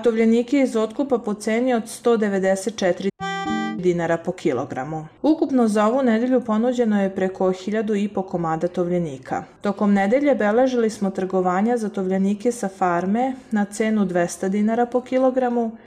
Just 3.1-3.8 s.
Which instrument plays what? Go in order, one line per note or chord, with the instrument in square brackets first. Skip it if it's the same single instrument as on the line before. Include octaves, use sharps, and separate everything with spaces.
[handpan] F3 [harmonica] G4
[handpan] A3 D#4 [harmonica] G4